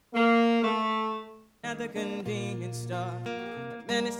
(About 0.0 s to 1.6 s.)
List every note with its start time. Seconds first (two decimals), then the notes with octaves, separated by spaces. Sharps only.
0.13 A#3
0.63 A3